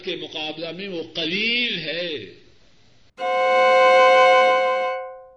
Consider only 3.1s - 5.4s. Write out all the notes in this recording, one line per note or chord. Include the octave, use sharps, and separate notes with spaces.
C5 F#5